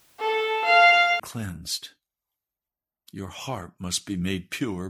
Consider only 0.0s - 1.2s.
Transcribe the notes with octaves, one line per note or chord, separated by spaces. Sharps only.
A4
F5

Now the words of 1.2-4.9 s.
cleansed. Your heart must be made pure